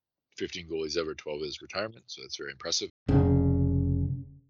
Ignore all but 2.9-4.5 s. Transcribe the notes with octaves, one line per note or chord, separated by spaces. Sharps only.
F1 C#3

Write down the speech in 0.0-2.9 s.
15 goalies ever, 12 his retirement. So that's very impressive.